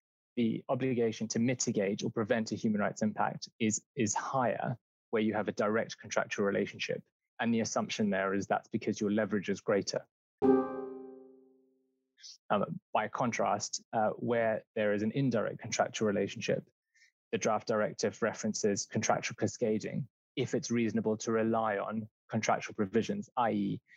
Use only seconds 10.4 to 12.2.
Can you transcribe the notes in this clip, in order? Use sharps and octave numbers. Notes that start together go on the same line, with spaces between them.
C4 G4 G#4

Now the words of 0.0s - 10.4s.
the obligation to mitigate or prevent a human rights impact is, is higher where you have a direct contractual relationship. And the assumption there is that's because your leverage is greater.